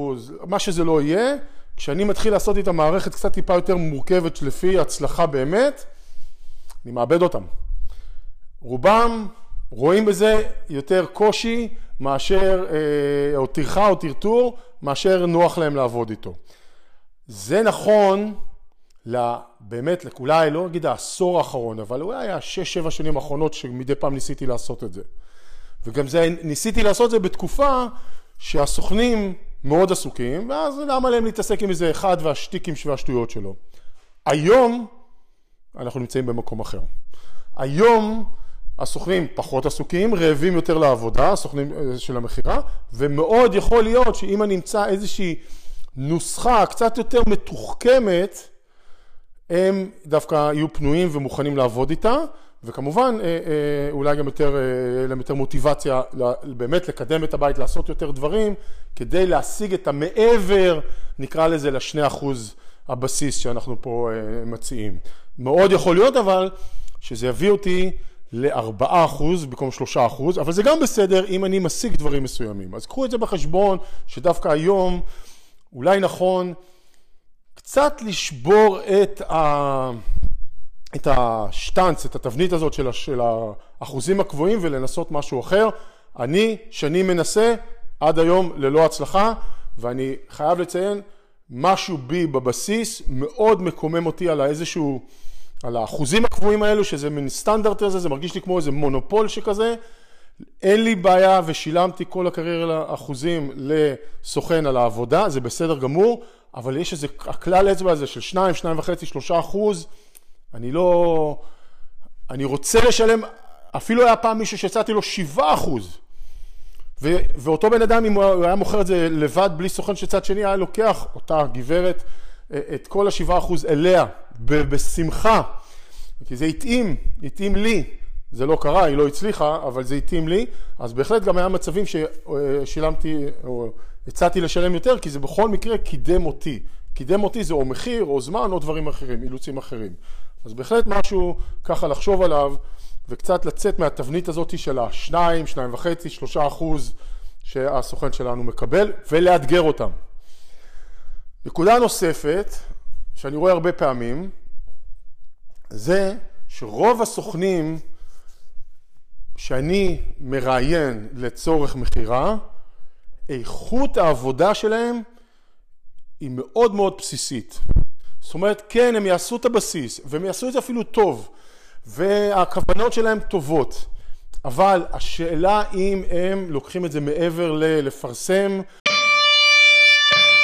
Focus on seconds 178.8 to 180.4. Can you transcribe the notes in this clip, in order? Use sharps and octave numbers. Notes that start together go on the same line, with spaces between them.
D5
D5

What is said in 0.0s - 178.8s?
מה שזה לא יהיה, כשאני מתחיל לעשות איתה מערכת קצת טיפה יותר מורכבת לפי הצלחה באמת, אני מאבד אותם. רובם רואים בזה יותר קושי מאשר, אה, או טרחה או טרטור, מאשר נוח להם לעבוד איתו. זה נכון באמת, אולי לא אגיד העשור האחרון, אבל אולי היה שש, שבע שנים האחרונות שמדי פעם ניסיתי לעשות את זה. וגם זה, ניסיתי לעשות את זה בתקופה שהסוכנים מאוד עסוקים, ואז למה להם להתעסק עם איזה אחד והשטיקים והשטויות שלו. היום אנחנו נמצאים במקום אחר. היום הסוכנים פחות עסוקים, רעבים יותר לעבודה, הסוכנים אה, של המכירה, ומאוד יכול להיות שאם אני אמצא איזושהי נוסחה קצת יותר מתוחכמת, הם דווקא יהיו פנויים ומוכנים לעבוד איתה, וכמובן אה, אה, אולי גם יותר, להם יותר מוטיבציה באמת לקדם את הבית, לעשות יותר דברים, כדי להשיג את המעבר, נקרא לזה, לשני אחוז הבסיס שאנחנו פה מציעים. מאוד יכול להיות אבל שזה יביא אותי ל-4% במקום 3%, אבל זה גם בסדר אם אני משיג דברים מסוימים. אז קחו את זה בחשבון, שדווקא היום אולי נכון קצת לשבור את, ה... את השטנץ, את התבנית הזאת של, האחוזים הקבועים ולנסות משהו אחר. אני שנים מנסה, עד היום ללא הצלחה, ואני חייב לציין, משהו בי בבסיס מאוד מקומם אותי על איזשהו... על האחוזים הקבועים האלו, שזה מין סטנדרט הזה, זה מרגיש לי כמו איזה מונופול שכזה. אין לי בעיה ושילמתי כל הקריירה אחוזים לסוכן על העבודה, זה בסדר גמור, אבל יש איזה, הכלל אצבע הזה של 2, 2.5, 3 אחוז, אני לא... אני רוצה לשלם, אפילו היה פעם מישהו שהצעתי לו 7 אחוז. ו, ואותו בן אדם, אם הוא היה מוכר את זה לבד, בלי סוכן של צד שני, היה לוקח אותה גברת, את כל השבעה אחוז אליה, בשמחה, כי זה התאים, התאים לי. זה לא קרה, היא לא הצליחה, אבל זה התאים לי, אז בהחלט גם היה מצבים ששילמתי, או הצעתי לשלם יותר, כי זה בכל מקרה קידם אותי. קידם אותי זה או מחיר, או זמן, או דברים אחרים, אילוצים אחרים. אז בהחלט משהו ככה לחשוב עליו, וקצת לצאת מהתבנית הזאת של השניים, שניים וחצי, שלושה אחוז שהסוכן שלנו מקבל, ולאתגר אותם. נקודה נוספת, שאני רואה הרבה פעמים, זה שרוב הסוכנים שאני מראיין לצורך מכירה, איכות העבודה שלהם היא מאוד מאוד בסיסית. זאת אומרת, כן, הם יעשו את הבסיס, והם יעשו את זה אפילו טוב, והכוונות שלהם טובות, אבל השאלה אם הם לוקחים את זה מעבר ללפרסם,